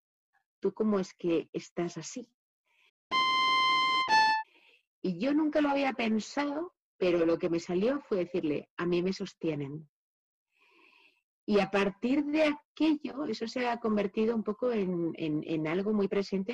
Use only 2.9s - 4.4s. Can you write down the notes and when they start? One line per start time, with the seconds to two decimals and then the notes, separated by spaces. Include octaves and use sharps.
3.12 C6
4.09 A5